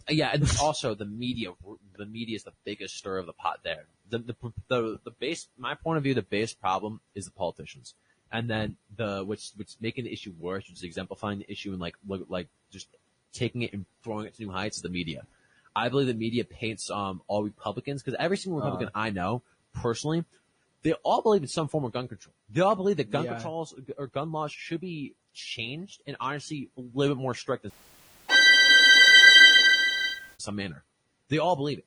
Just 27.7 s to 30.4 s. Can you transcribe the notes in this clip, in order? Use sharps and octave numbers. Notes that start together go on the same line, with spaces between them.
G6 B6